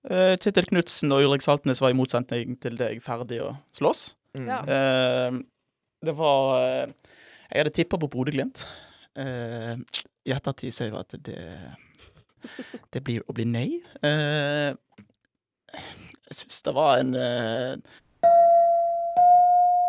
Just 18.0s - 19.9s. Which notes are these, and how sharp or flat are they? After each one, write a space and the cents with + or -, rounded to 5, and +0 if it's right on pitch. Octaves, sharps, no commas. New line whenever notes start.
F5 -40
F5 +35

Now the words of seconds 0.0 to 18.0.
Uh, Kjetil Knutsen og Ulrik Saltnes var i motsetning til deg ferdig å slåss. Mm. Ja. Uh, det var uh, Jeg hadde tippa på Bodø-Glimt. I ettertid ser jo at det Det blir å bli nei. Eh, jeg syns det var en eh,